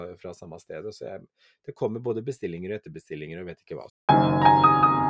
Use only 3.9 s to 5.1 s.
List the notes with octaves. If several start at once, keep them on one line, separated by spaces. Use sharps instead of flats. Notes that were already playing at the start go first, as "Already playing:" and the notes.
F#1 F#2 D#3 G#5
A#5
G#5
D#6
D#6